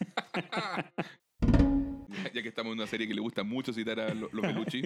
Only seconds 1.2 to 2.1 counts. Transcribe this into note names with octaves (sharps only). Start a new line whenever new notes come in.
A#3
B3
D4
C#4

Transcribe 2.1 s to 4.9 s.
ya que estamos en una serie que le gusta mucho citar a lo- los Belucci.